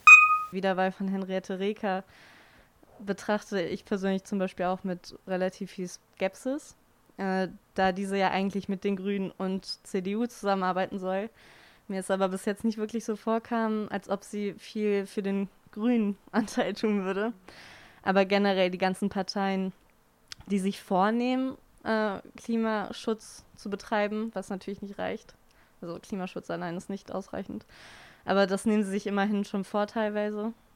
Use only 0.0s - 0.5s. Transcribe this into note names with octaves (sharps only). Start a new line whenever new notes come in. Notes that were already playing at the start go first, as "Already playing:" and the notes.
D#6